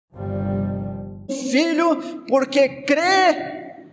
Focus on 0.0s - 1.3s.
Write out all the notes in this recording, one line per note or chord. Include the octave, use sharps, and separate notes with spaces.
G1 G2 C3 D#3 F3 G3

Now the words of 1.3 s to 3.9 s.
filho, porque crê